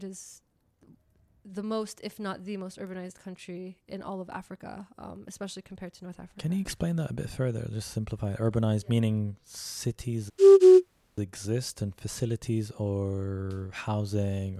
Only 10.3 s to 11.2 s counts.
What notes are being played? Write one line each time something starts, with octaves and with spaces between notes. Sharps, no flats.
G4
F#4